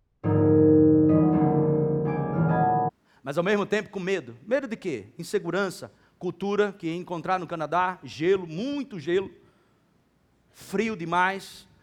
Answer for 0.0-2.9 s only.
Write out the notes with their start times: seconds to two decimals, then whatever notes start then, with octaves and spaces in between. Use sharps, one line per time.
0.23 F2 G#2 D3 A#3 D#4
1.09 G1 E2 D#5 B6
1.32 F1 C#2 D3 A#3 D4
2.05 C#2 G#5 D6 G6
2.33 D#1 E2 F6
2.49 D#5 F#5 A5 B5 G#6